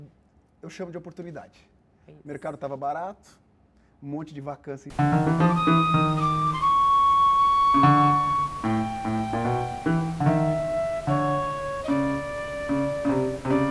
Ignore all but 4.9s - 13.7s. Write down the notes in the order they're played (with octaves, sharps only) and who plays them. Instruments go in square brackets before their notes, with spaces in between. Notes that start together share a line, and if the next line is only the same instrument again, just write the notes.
[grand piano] D3
D#3
E3
[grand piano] F3 [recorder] D#6
[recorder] D6
D#6
[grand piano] E3
D#3
[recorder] D#6
D6
C6
C#6
[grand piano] C#3
D3
[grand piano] A2 [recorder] G5
[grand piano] A2
A#2
B2
E3
D3
[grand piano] D#3 [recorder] E5
[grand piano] D3 [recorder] C#5
[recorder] D#5
[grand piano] C#3 [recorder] D5
[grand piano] C#3
C#3
C3
C3
[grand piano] C#3 [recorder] D5